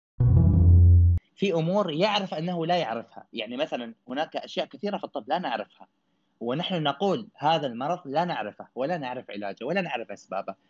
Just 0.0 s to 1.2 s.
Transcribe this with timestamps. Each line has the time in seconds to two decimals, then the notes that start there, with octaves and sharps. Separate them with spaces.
0.20 B2
0.28 F2
0.37 E3
0.45 G2
0.53 F2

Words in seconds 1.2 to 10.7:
في أمور يعرف أنه لا يعرفها. يعني مثلا هناك أشياء كثيرة في الطب لا نعرفها. ونحن نقول هذا المرض لا نعرفه ولا نعرف علاجه ولا نعرف أسبابه.